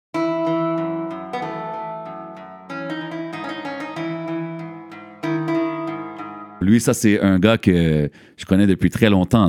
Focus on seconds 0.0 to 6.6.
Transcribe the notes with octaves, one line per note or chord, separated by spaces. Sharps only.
E3 E4
E3
F#2
F#2
B3
E3 A3
E3
F#2
F#2
E3 C#4
D#4
E3
E4
G#2 D#4
C#4
D#4
G#2 C#4
D#4
E3 E4
E3
G#2
G#2
D#3 E4
E4
D#3
G#2
G#2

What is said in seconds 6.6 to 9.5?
Lui, ça, c'est un gars que je connais depuis très longtemps.